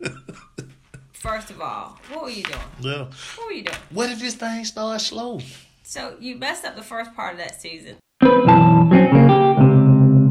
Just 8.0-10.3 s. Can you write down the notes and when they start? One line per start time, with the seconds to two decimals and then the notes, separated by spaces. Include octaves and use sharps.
8.22 C4 B4
8.45 B1 F#2 E3 A5
8.91 F#3 C4 C#4
9.12 C#3 A#3
9.29 G4
9.57 C#2 C3